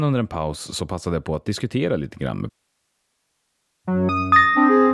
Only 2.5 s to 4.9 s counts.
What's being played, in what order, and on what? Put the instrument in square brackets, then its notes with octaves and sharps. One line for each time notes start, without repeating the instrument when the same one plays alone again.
[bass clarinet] F#2 [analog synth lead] F#3
[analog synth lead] D#6
[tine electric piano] D#6 A#6 [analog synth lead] A6
[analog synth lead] C4 [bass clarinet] D4
[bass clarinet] G#4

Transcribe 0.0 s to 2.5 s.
under en paus så passade jag på att diskutera lite grann med